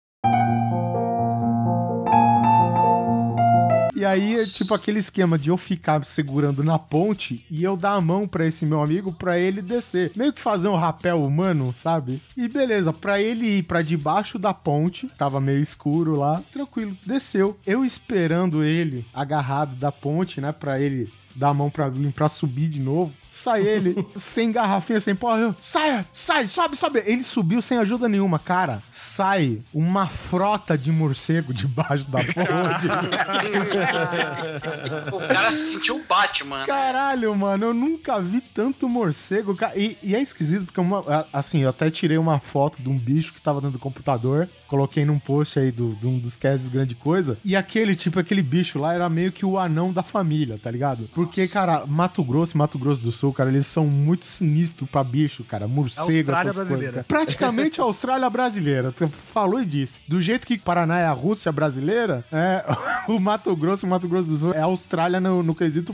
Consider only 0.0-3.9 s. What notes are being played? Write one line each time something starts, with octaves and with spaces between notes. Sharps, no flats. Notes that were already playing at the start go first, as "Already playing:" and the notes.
A#2 G5
F#5
G5
A#2
F3
A#3
A#2
A#2
F3
A#3
A5
A#2 G#5
A#2
A5
F3
A5
A#3
A#2
A#2
F5
F3
E5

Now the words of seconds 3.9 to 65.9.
E aí, é tipo aquele esquema de eu ficar segurando na ponte e eu dar a mão pra esse meu amigo pra ele descer. Meio que fazer um rapel humano, sabe? E beleza, pra ele ir pra debaixo da ponte, tava meio escuro lá, tranquilo, desceu. Eu esperando ele agarrado da ponte, né, pra ele dar a mão pra mim pra subir de novo. Sai ele, sem garrafinha, sem porra. Eu, sai, sai, sobe, sobe. Ele subiu sem ajuda nenhuma, cara. Sai uma frota de morcego debaixo da ponte. O cara se sentiu o Batman. né? Caralho, mano, eu nunca vi tanto morcego. E, e é esquisito, porque uma, assim, eu até tirei uma foto de um bicho que tava dentro do computador, coloquei num post aí do, de um dos casts grande coisa. E aquele, tipo, aquele bicho lá era meio que o anão da família, tá ligado? Porque, cara, Mato Grosso Mato Grosso do Sul, cara, eles são muito sinistros pra bicho, cara. Morcego, Austrália essas coisas. Cara. Praticamente a Austrália brasileira. Tu falou e disse. Do jeito que Paraná é a Rússia brasileira, é, o Mato Grosso e o Mato Grosso do Sul é a Austrália no, no quesito